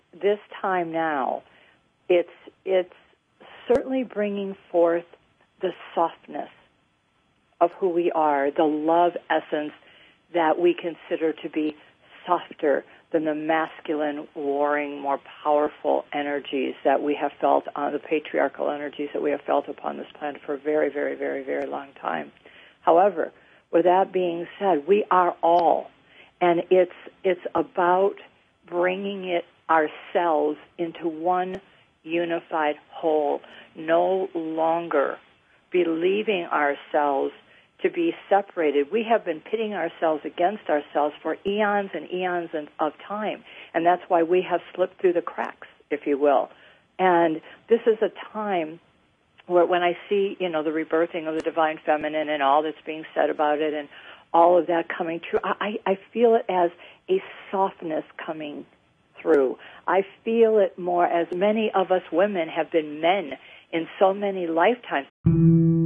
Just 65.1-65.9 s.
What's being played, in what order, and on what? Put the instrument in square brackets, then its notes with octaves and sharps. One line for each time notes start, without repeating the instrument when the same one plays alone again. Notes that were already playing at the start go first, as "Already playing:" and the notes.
[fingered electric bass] E3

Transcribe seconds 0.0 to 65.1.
this time now, it's it's certainly bringing forth the softness of who we are, the love essence that we consider to be softer than the masculine, warring, more powerful energies that we have felt, uh, the patriarchal energies that we have felt upon this planet for a very, very, very, very long time. However, with that being said, we are all, and it's it's about bringing it ourselves into one unified whole, no longer believing ourselves to be separated. We have been pitting ourselves against ourselves for eons and eons of time. And that's why we have slipped through the cracks, if you will. And this is a time where when I see, you know, the rebirthing of the divine feminine and all that's being said about it and all of that coming true, I, I feel it as a softness coming through. I feel it more as many of us women have been men in so many lifetimes.